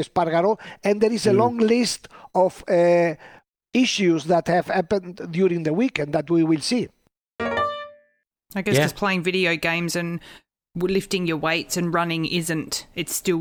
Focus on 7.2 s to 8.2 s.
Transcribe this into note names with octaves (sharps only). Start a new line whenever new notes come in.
A#3
C#5
A#4
D5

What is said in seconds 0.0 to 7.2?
Espargaro, and there is a long list of uh, issues that have happened during the weekend that we will see.